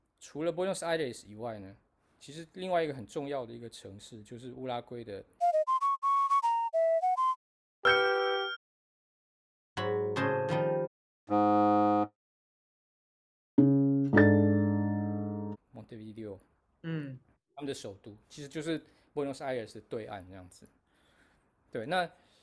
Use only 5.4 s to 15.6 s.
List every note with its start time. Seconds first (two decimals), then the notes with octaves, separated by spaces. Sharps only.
5.41 F5
5.53 D#5
5.67 C6
5.81 C#6
6.03 C#6
6.30 C#6
6.43 A#5
6.73 E5
7.02 F#5
7.17 C6
7.85 G4 B4 E6 F6 G6 C#7
9.77 G#2 F#3 F#4 B5
10.16 A2 C#3 G#4 C5 D#5 A5
10.49 D#3 F3 G3 D#4
11.30 G#2
13.58 C#3
14.13 G#2 D4 A4 A6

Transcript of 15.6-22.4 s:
Montevideo，嗯，他们的首都其实就是 Buenos Aires 的对岸这样子。对，那